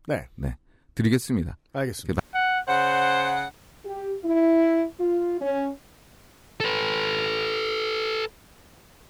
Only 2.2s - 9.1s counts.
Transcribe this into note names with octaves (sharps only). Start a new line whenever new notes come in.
F#5
C#3 C5 F#5
G4
E4
F4
C#4
A4 B4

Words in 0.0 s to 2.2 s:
네. 네. 드리겠습니다. 알겠습니다.